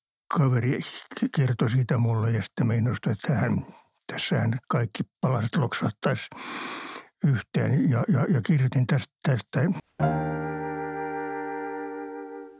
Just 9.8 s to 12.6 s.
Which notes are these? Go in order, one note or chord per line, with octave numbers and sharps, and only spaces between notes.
D#2 D4 G4 A#4 F5